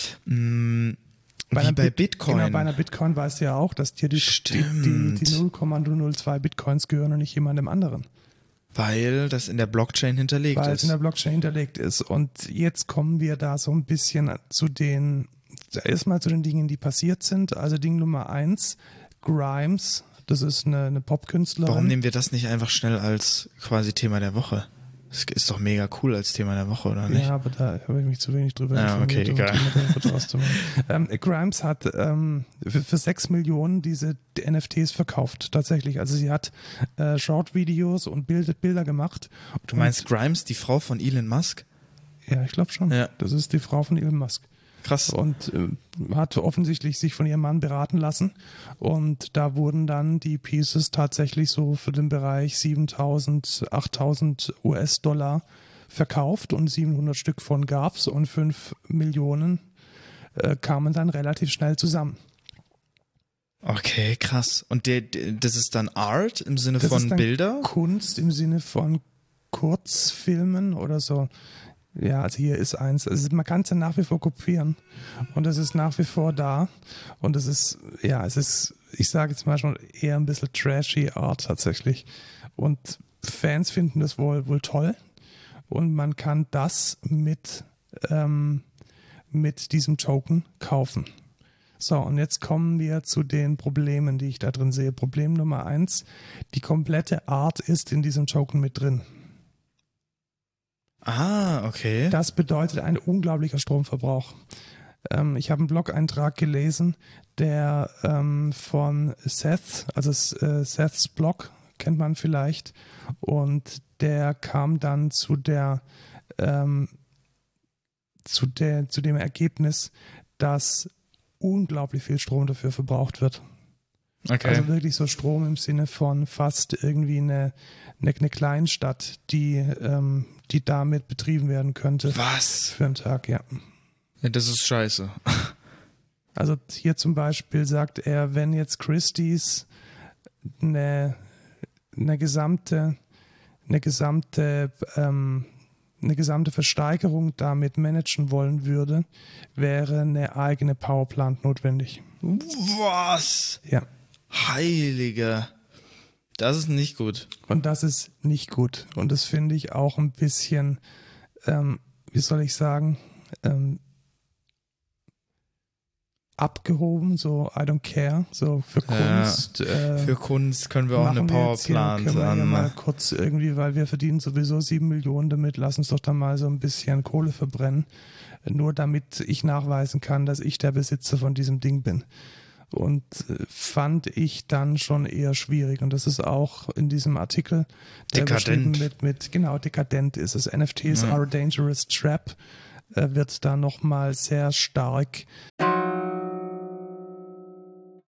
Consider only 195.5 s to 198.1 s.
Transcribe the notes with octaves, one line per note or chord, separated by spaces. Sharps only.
F3 F#3 D#4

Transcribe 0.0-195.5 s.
mh, wie einer bei Bit- Bitcoin. Genau, bei einer Bitcoin weißt du ja auch, dass dir die, die, die, Stimmt. die 0,002 Bitcoins gehören und nicht jemandem anderen. weil das in der Blockchain hinterlegt Weil es ist. in der Blockchain hinterlegt ist. Und jetzt kommen wir da so ein bisschen zu den, erstmal zu den Dingen, die passiert sind. Also Ding Nummer eins, Grimes, das ist eine, eine Popkünstlerin. Warum nehmen wir das nicht einfach schnell als quasi Thema der Woche? Das ist doch mega cool als Thema der Woche, oder nicht? Ja, aber da habe ich mich zu wenig drüber Ja, okay, informiert, um egal. ähm, Grimes hat ähm, für, für 6 Millionen diese NFTs verkauft, tatsächlich. Also sie hat äh, Short-Videos und Bild, Bilder gemacht. Du meinst Grimes, die Frau von Elon Musk? Ja, ich glaube schon. Ja. Das ist die Frau von Elon Musk. Krass. Und äh, hat offensichtlich sich von ihrem Mann beraten lassen. Und da wurden dann die Pieces tatsächlich so für den Bereich 7000, 8000 US-Dollar verkauft und 700 Stück von gab's und 5 Millionen äh, kamen dann relativ schnell zusammen. Okay, krass. Und der, der, das ist dann Art im Sinne Das von Bilder? Kunst im Sinne von Kurzfilmen oder so. Ja, also hier ist eins. Also man kann es ja nach wie vor kopieren und es ist nach wie vor da und es ist, ja, es ist, ich sage jetzt mal schon eher ein bisschen trashy Art tatsächlich und Fans finden das wohl, wohl toll und man kann das mit, ähm, mit diesem Token kaufen. So, und jetzt kommen wir zu den Problemen, die ich da drin sehe. Problem Nummer eins, die komplette Art ist in diesem Token mit drin. Ah, okay. Das bedeutet ein unglaublicher Stromverbrauch. Ähm, ich habe einen Blog-Eintrag gelesen, der ähm, von Seth, also äh, Seths Blog kennt man vielleicht, und der kam dann zu der ähm, zu der zu dem Ergebnis, dass unglaublich viel Strom dafür verbraucht wird. Okay. Also wirklich so Strom im Sinne von fast irgendwie eine, eine, eine Kleinstadt, die, ähm, die damit betrieben werden könnte Was? für einen Tag, ja. Ja, das ist scheiße. Also hier zum Beispiel sagt er, wenn jetzt Christie's eine, eine gesamte, eine gesamte, ähm, eine gesamte Versteigerung damit managen wollen würde, wäre eine eigene Powerplant notwendig. Was? Ja. Heiliger. Das ist nicht gut. Und das ist nicht gut. Und das finde ich auch ein bisschen, ähm, wie soll ich sagen, ähm, abgehoben, so I don't care, so für Kunst. Ja, äh, für Kunst können wir auch eine Powerplant an. Ja mal kurz irgendwie, weil wir verdienen sowieso sieben Millionen damit, lass uns doch da mal so ein bisschen Kohle verbrennen, nur damit ich nachweisen kann, dass ich der Besitzer von diesem Ding bin. Und äh, fand ich dann schon eher schwierig. Und das ist auch in diesem Artikel, der dekadent. mit, mit, genau, dekadent ist es. NFTs ja. are a dangerous trap, äh, wird da nochmal sehr stark